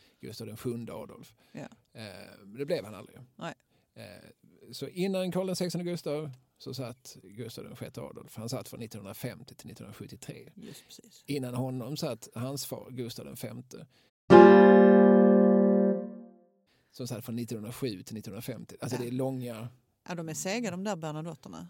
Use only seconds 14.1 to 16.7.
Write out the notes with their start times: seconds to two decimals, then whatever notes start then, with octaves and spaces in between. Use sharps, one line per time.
14.30 G3 A#3 F4 C5 G#5